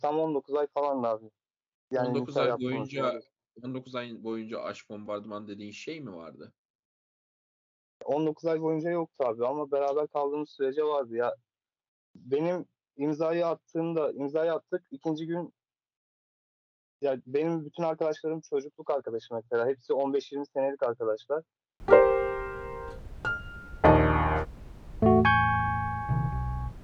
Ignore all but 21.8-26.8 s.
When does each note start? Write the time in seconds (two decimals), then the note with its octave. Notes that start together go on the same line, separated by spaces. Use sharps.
21.88 G4 A#4 C5
23.25 F6
23.84 A#1 D#2 D#5 A5
25.02 E2 A2 A3 F#4
25.25 G#5 C#6 G6
26.09 A#1 C3 D#3
26.32 B1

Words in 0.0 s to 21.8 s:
Tam 19 ay falan abi. 19 nikah ay yaptığımız boyunca süre. 19 ay boyunca aşk bombardıman dediğin şey mi vardı? 19 ay boyunca yoktu abi ama beraber kaldığımız sürece vardı ya. Benim imzayı attığımda imzayı attık ikinci gün ya benim bütün arkadaşlarım çocukluk arkadaşım mesela. Hepsi 15-20 senelik arkadaşlar.